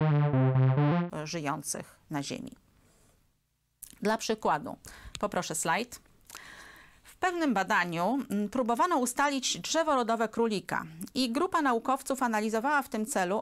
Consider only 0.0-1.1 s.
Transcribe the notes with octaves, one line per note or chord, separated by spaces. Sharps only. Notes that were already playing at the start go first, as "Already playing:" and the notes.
D#3
D3
C3
C3
D3
F3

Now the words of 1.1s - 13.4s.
e, żyjących na Ziemi. Dla przykładu, poproszę slajd pewnym badaniu mm, próbowano ustalić drzewo rodowe królika i grupa naukowców analizowała w tym celu